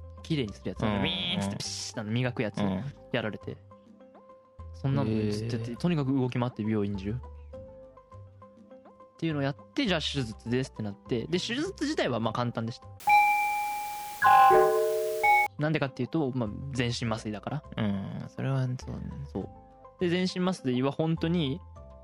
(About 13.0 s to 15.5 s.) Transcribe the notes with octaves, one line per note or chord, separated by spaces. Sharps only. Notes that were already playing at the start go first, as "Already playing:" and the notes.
G#5 D7
G5 G#5 C6 F#6 G#6
F#4 A4 D#5
G#5 C#7